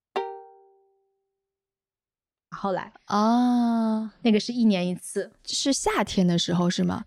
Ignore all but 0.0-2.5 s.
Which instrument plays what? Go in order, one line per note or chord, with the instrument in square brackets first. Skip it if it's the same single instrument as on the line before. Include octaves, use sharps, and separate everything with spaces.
[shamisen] G4 A#4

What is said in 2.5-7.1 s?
后来啊，那个是一年一次，是夏天的时候是吗？